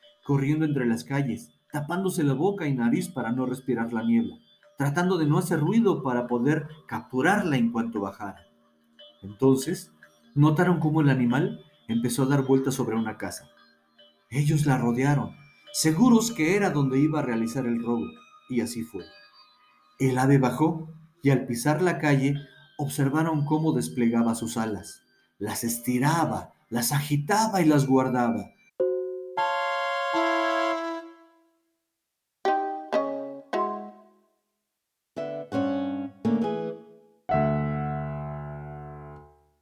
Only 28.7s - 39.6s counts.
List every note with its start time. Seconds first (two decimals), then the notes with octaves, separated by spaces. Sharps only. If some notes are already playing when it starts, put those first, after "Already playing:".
28.80 F#4 C5
29.37 C#5 F5 A5 C6
30.14 E4 A5
32.45 D#4 G4
32.93 C#3 C#4 D#5
33.53 G#3 E4 F#4
35.16 D3 B3 E5
35.52 G2 C#4 C5 F#5
36.25 D3 A3 A#3 C#4
36.41 E3 G#4
37.29 D2 E5 F#5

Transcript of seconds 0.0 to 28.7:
corriendo entre las calles, tapándose la boca y nariz para no respirar la niebla, tratando de no hacer ruido para poder capturarla en cuanto bajara. Entonces, notaron cómo el animal empezó a dar vueltas sobre una casa. Ellos la rodearon, seguros que era donde iba a realizar el robo, y así fue. El ave bajó y al pisar la calle observaron cómo desplegaba sus alas las estiraba, las agitaba y las guardaba.